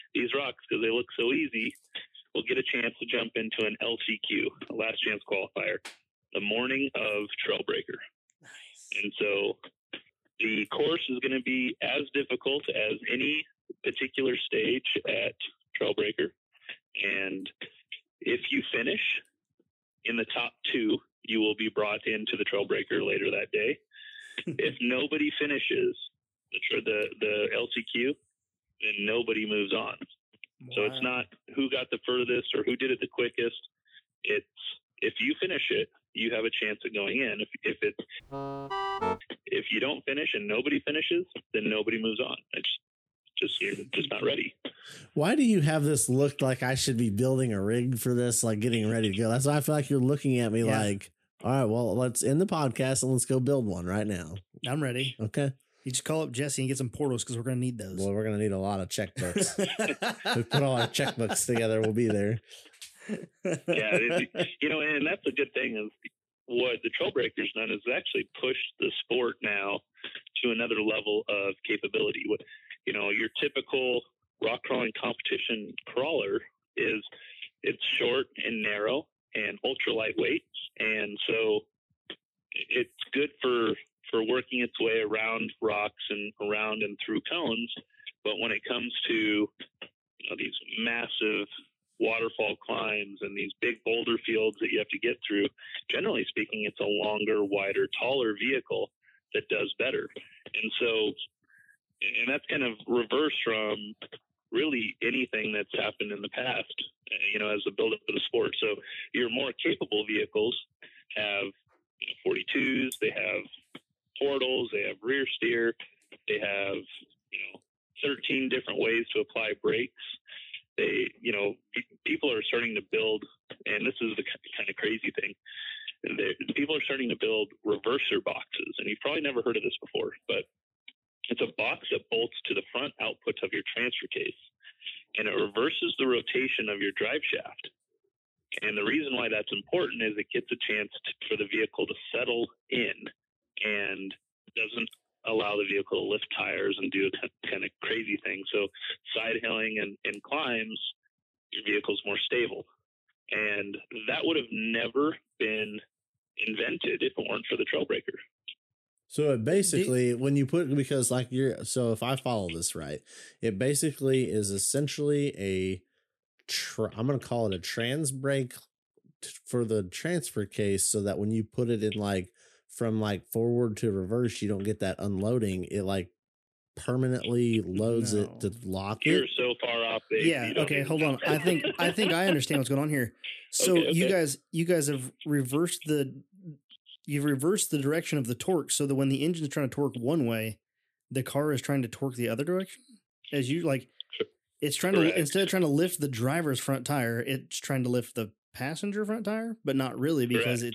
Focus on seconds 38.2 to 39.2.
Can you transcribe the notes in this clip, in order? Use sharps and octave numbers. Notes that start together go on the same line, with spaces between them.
C#3
G4 B5
F#2 A#3 A4 A#4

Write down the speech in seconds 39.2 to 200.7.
if you don't finish and nobody finishes, then nobody moves on. It's just you're just not ready. Why do you have this look like I should be building a rig for this, like getting ready to go? That's why I feel like you're looking at me Yeah. like, all right, well, let's end the podcast and let's go build one right now. I'm ready. Okay. You just call up Jesse and get some portals because we're going to need those. Well, we're going to need a lot of checkbooks. we put all our checkbooks together. We'll be there. Yeah, it, you know, and that's a good thing is what the Trailbreakers done is actually pushed the sport now to another level of capability. You know, your typical rock crawling competition crawler is it's short and narrow and ultra lightweight, and so it's good for for working its way around rocks and around and through cones. But when it comes to you know, these massive waterfall climbs and these big boulder fields that you have to get through, generally speaking, it's a longer, wider, taller vehicle that does better. And so, and that's kind of reverse from really anything that's happened in the past, you know, as a build up of the sport. So your more capable vehicles have you know, 42s, they have portals, they have rear steer, they have, you know, 13 different ways to apply brakes they, you know, people are starting to build, and this is the kind of crazy thing. People are starting to build reverser boxes, and you've probably never heard of this before, but it's a box that bolts to the front output of your transfer case, and it reverses the rotation of your drive shaft. And the reason why that's important is it gets a chance to, for the vehicle to settle in and doesn't allow the vehicle to lift tires and do a kind of crazy thing. So side hilling and, and climbs, your vehicle's more stable. And that would have never been invented if it weren't for the Trailbreaker. So it basically, when you put, because like you're, so if I follow this right, it basically is essentially a, tr- I'm going to call it a trans brake t- for the transfer case so that when you put it in like from like forward to reverse, you don't get that unloading. It like permanently loads No. it to lock You're it. so far off base. yeah. Okay. Hold on. I think I think I understand what's going on here. So Okay, you guys you guys have reversed the you've reversed the direction of the torque so that when the engine's trying to torque one way, the car is trying to torque the other direction. As you like, it's trying Correct. to instead of trying to lift the driver's front tire, it's trying to lift the passenger front tire, but not really because Correct.